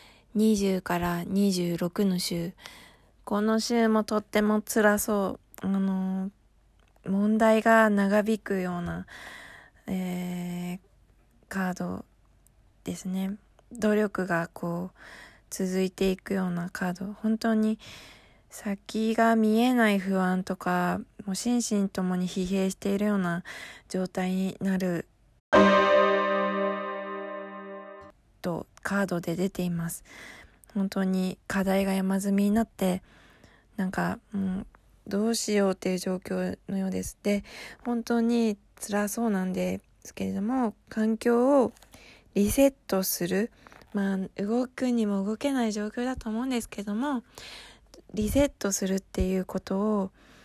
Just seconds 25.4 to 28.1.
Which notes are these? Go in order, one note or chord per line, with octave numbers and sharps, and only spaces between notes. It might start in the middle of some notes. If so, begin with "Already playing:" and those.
G3 D#4 C5 D5 G6